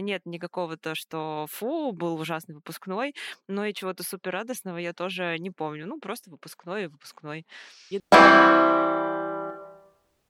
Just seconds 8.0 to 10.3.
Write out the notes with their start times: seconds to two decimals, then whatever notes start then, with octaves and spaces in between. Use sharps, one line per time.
8.12 E3 G3 C4 E4 F#4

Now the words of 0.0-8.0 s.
нет никакого-то, что фу, был ужасный выпускной, но и чего-то супер радостного я тоже не помню. Ну, просто выпускной и выпускной. Я